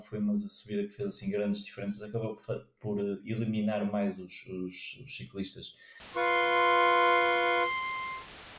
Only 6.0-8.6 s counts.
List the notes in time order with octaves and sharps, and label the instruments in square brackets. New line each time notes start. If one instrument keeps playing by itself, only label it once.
[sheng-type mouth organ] F4 B4 C#6 [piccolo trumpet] C6